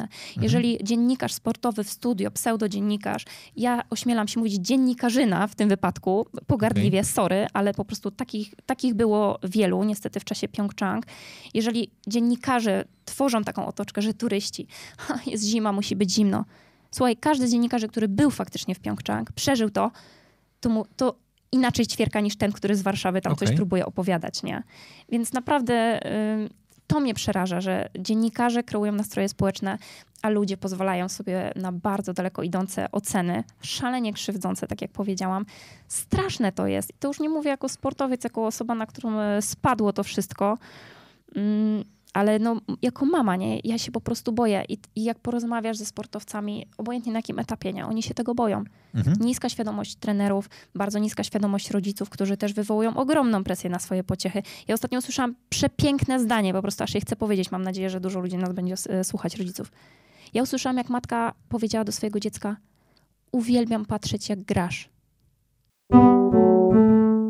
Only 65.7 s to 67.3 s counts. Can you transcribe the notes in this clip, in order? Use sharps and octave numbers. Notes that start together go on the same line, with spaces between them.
G3 B3
F#3 A3
A3